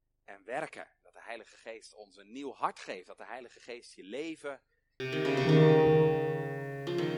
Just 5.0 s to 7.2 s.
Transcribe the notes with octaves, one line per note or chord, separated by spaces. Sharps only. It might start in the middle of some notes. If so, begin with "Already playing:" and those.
Already playing: C3
D#3
C#3
C3
D#3
C#3
F3
D#3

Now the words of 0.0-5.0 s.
en werken. Dat de Heilige Geest ons een nieuw hart geeft. Dat de Heilige Geest je leven